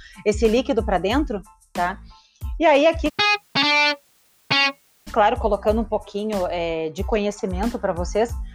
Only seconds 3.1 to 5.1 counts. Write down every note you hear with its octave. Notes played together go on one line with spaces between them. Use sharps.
G#4
C#4
D4
C#4